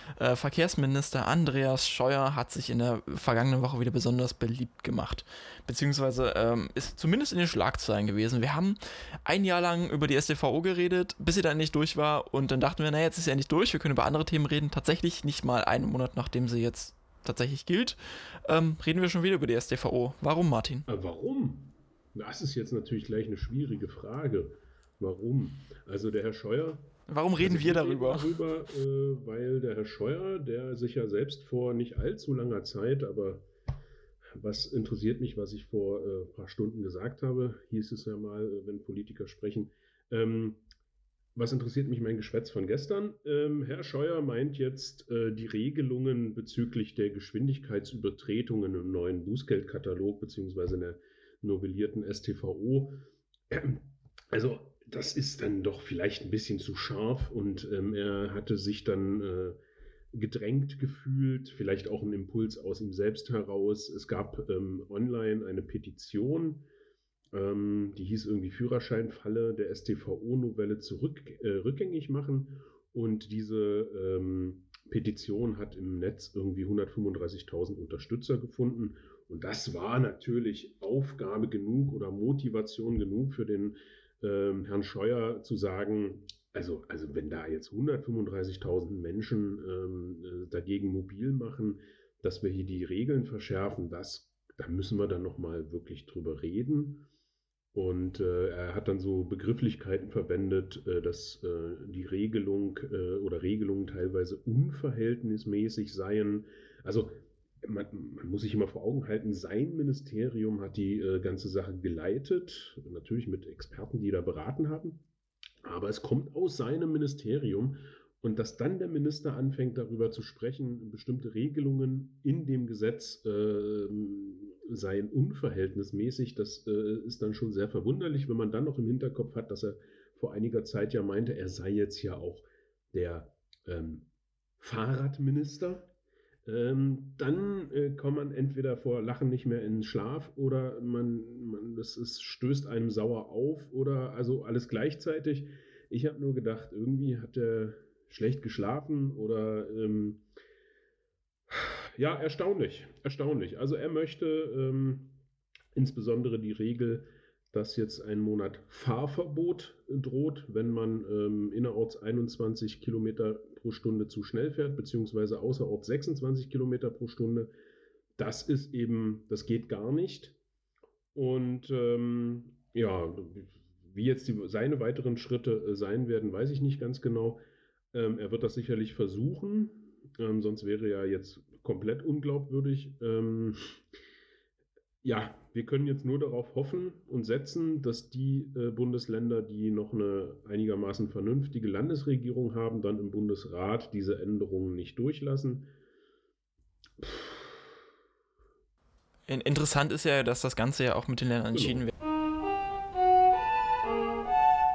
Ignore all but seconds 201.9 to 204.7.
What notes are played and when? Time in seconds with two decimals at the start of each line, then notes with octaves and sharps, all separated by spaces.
202.02 D#4
202.41 G4
202.94 F#4
203.35 B4 A5
203.86 A#3 G#4
204.25 F#5 A5